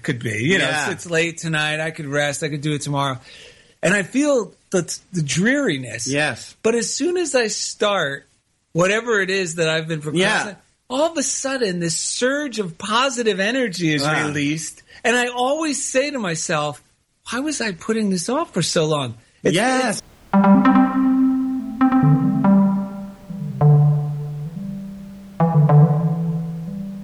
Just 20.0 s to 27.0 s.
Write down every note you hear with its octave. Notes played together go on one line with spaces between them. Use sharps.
G3
G3
C4
C4
C4
A3
C4
C4
C4
D3
E3
G3
A3
G3
E3
D3
C3
D3
E3
G3
E3
D3
D3
E3
G3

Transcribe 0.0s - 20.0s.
could be. You know, Yeah. it's, it's late tonight. I could rest. I could do it tomorrow. And I feel the, the dreariness. Yes. But as soon as I start whatever it is that I've been procrastinating, all of a sudden this surge of positive energy is Ah. released. And I always say to myself, why was I putting this off for so long? Yes.